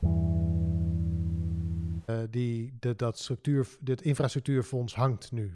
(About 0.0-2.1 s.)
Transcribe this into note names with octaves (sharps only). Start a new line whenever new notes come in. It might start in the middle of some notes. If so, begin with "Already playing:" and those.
E2 G2 E3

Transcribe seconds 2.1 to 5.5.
die, de, dat structuur, dit infrastructuurfonds hangt nu.